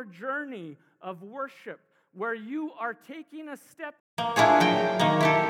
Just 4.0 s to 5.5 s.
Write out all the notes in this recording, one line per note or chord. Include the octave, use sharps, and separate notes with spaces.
A#3
D4 E4 F4 G#4 C#5
F#3 G5
D#3 A#3
E4 G4 A4